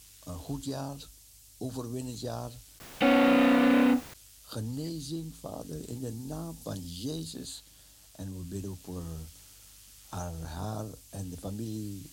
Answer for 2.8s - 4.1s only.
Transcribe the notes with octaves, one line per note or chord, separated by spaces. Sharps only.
B3 C#4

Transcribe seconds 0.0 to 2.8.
een goed jaar, overwinnend jaar.